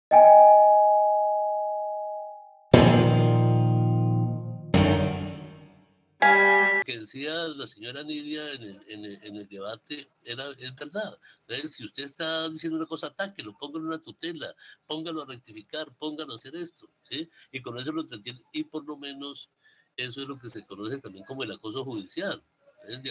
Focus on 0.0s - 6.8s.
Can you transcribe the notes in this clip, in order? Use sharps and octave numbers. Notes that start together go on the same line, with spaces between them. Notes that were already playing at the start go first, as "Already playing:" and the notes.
D#5 G5 G#5
A#2 D#3 F3
F#2 D3 D#3
G3 F5 G#5 B6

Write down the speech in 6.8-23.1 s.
que decía la señora Nidia en el, en el, en el debate era, es verdad. Entonces, si usted está diciendo una cosa, atáquelo, póngalo en una tutela, póngalo a rectificar, póngalo a hacer esto, ¿sí? Y con eso lo entretiene. Y por lo menos eso es lo que se conoce también como el acoso judicial. De